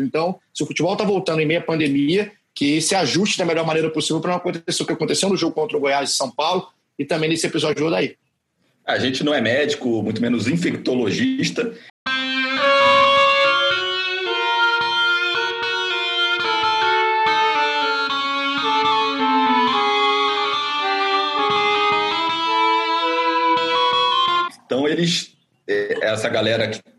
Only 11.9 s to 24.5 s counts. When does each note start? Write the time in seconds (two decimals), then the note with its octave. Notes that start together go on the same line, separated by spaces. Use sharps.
12.07 C4
12.57 D4
12.61 C#4 C#5
12.80 B3
12.92 C4
13.04 C#4
13.17 D4
13.44 F4
13.71 F#4
14.26 F4 A#4
14.81 F4
15.35 F#4 A#4
15.63 F#4
15.90 F4 A#4
16.40 F4
16.45 E4 A4
16.64 F4
16.81 F#4
17.27 D#4
17.55 D4
17.82 C#4
18.10 C#4
18.58 D#4
18.64 D4 A4
18.85 D4
18.92 C#4
19.19 C4 A4
19.46 B3
19.67 C4
19.73 C#4 G#4
20.28 D#4
20.37 D4
20.44 C#4
20.53 D4
20.83 G4
21.37 C#4 G#4
21.50 C#4
21.56 D4
21.75 D#4
21.92 D#4
22.11 E4
22.29 E4
22.47 A4
23.03 B4
23.57 E4
23.75 F#4
23.93 F#4
24.12 F4
24.28 F4